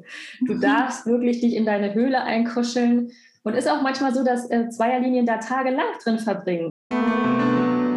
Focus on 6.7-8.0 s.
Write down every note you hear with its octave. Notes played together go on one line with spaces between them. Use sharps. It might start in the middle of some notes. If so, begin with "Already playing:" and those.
A3 B3
A#3
A3
B3
C3
D4
F#3